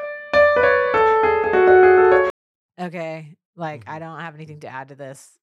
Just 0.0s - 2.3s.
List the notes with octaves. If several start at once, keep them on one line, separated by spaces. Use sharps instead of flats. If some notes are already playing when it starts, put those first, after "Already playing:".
Already playing: D5
D5
B4
C#5
A4
G#4
G#4
F#4
F#4
G#4
A4
C#5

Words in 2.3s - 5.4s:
okay, like I Mhm. don't have anything to add to this.